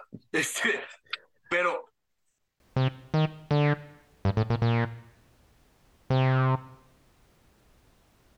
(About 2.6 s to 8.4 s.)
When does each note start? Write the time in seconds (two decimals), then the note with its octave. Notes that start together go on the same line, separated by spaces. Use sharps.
2.76 C3
3.14 D#3
3.51 D3
4.25 G2
4.37 A2
4.50 A#2
4.62 A#2
6.10 C3